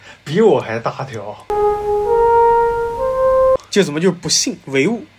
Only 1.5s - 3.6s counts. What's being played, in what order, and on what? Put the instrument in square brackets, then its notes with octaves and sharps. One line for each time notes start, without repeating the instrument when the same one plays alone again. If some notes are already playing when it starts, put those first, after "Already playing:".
Already playing: [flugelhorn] G#4
A#4
C5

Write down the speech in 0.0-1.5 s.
比我还大条。